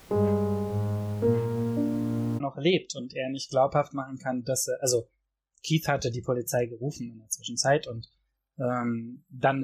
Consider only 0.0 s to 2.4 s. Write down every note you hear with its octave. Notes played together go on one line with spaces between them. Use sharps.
G2 G#3
G#2
A#2 A#3
A#2 D4